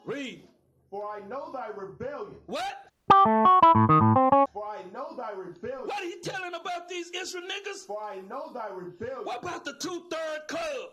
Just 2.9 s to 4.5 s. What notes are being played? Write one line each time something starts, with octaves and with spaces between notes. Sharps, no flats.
G4
A3
F#4
E4
A2
D#3
A2
C4
C#4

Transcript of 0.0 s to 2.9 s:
Read For I know thy rebellion. what?